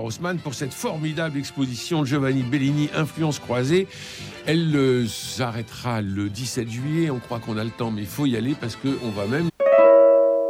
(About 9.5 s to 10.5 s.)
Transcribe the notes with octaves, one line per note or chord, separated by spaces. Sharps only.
C#5
D#5
E5
E4
A#4